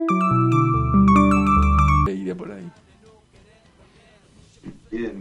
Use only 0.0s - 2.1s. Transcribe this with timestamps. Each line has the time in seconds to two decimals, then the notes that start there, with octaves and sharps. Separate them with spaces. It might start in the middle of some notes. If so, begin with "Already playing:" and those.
Already playing: E4
0.09 F#3 D6
0.21 E6
0.31 B2
0.52 D3 D6
0.74 D2
0.94 G3
1.08 C#6
1.15 D4 D6
1.31 E6
1.36 D3
1.47 D6
1.57 D2
1.63 D6
1.78 D3 D6
1.88 C#6